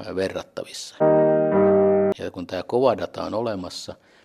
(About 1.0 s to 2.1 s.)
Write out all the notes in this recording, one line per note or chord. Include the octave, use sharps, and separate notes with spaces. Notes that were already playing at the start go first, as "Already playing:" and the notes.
Already playing: D#3 G3 A#3 D#4
G2 G3 D#4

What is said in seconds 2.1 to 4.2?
Ja kun tämä kova data on olemassa–